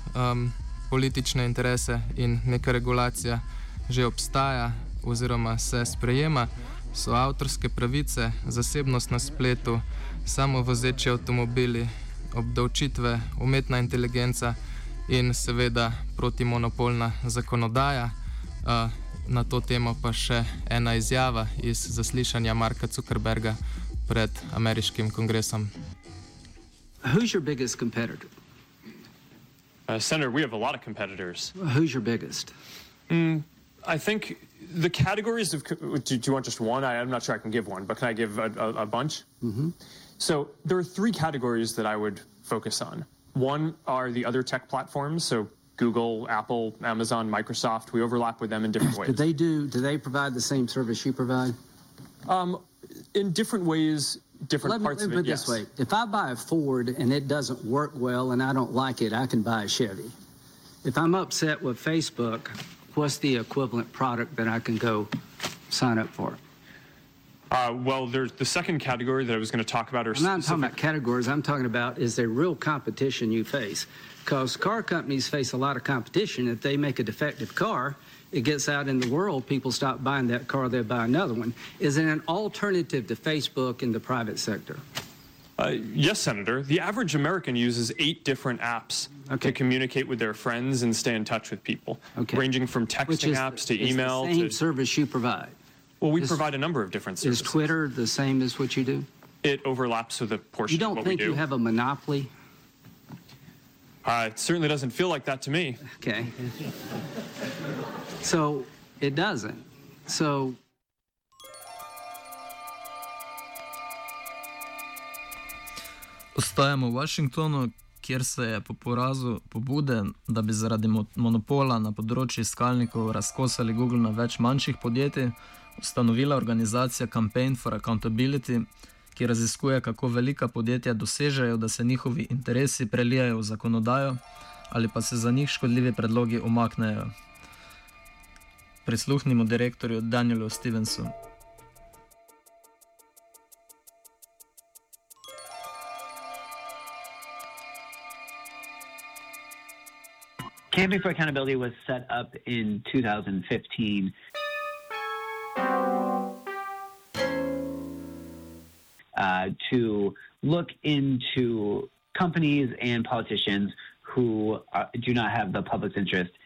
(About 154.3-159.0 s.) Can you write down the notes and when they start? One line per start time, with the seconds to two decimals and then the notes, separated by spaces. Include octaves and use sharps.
154.35 D5 D#6
154.90 A4 G#5 C#6
155.56 G3 B3 C4 F#4 G4 C5
156.47 G4
157.14 E2 C#4 C5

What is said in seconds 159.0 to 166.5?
uh, to look into companies and politicians who are, do not have the public's interest